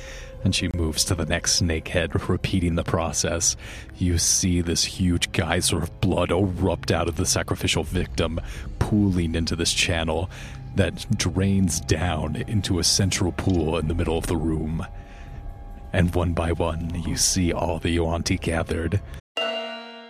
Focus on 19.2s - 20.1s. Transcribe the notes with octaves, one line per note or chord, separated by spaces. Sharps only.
A#3 E5 F#5 F7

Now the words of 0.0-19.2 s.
and she moves to the next snake head, repeating the process. You see this huge geyser of blood erupt out of the sacrificial victim, pooling into this channel that drains down into a central pool in the middle of the room. And one by one, you see all the Yuan-Ti gathered